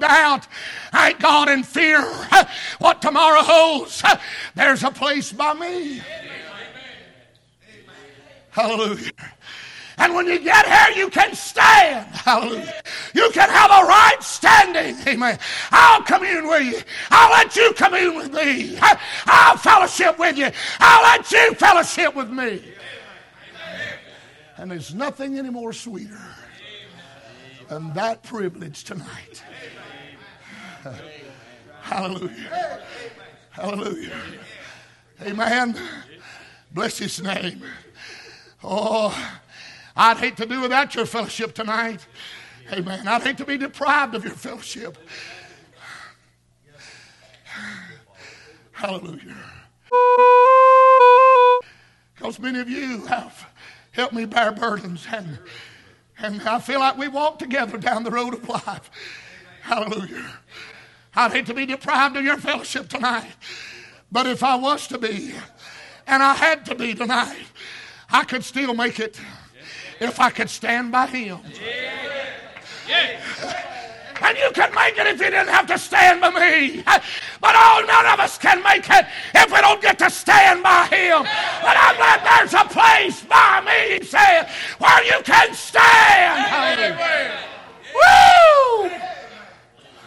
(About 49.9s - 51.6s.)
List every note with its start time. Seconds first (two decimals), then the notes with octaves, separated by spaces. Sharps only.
49.92 B4
50.18 B4
50.46 C5
50.99 B4
51.18 C5
51.35 B4